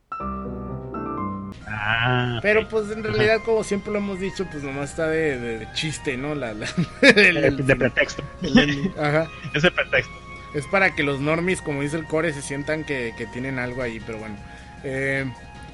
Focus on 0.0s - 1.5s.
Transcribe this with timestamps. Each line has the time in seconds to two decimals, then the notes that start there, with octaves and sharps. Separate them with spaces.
0.12 E6
0.20 C2 D6
0.44 B2 B3
0.68 C3
0.92 E3 A3 D4 E6
1.06 D6
1.17 G2 C6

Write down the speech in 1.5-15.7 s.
Ah, Pero pues en realidad, como siempre lo hemos dicho, pues nomás está de, de- de chiste, ¿no? La, la- el- de, el- de pretexto. el. Ajá. Es el pretexto. Es para que los normies, como dice el core, se sientan que, que tienen algo ahí, pero bueno. Eh,